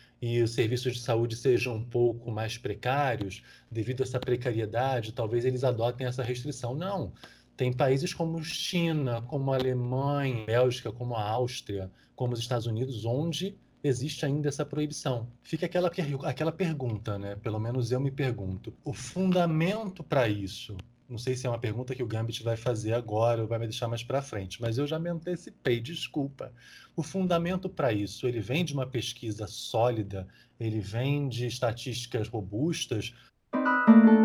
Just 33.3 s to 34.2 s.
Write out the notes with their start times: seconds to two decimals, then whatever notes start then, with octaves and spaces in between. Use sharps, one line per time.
33.53 C4 D#4 B4 D5
33.65 B5 D#6 E6 F#6
33.87 A3 A#3 D5 A#5 F#6
34.03 D4 A4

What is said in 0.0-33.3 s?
e os serviços de saúde sejam um pouco mais precários, devido a essa precariedade, talvez eles adotem essa restrição. Não. Tem países como China, como Alemanha, Bélgica, como a Áustria, como os Estados Unidos, onde existe ainda essa proibição. Fica aquela, aquela pergunta, né? Pelo menos eu me pergunto. O fundamento para isso não sei se é uma pergunta que o Gambit vai fazer agora ou vai me deixar mais para frente, mas eu já me antecipei, desculpa. O fundamento para isso, ele vem de uma pesquisa sólida, ele vem de estatísticas robustas,